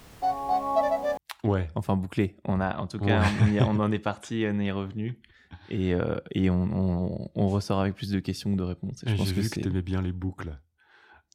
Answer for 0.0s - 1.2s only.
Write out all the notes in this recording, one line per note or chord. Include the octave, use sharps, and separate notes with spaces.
C#3 F#5
G#3 C#4 F#5
B3 E5
D5
E5
G#4 D5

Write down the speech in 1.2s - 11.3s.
ouais. Enfin, bouclé. On a, en tout cas, on, y- on en est parti, on est revenu. Et, euh, et on, on, ressort avec plus de questions que de réponses. Et je J'ai pense vu que que t'aimais bien les boucles.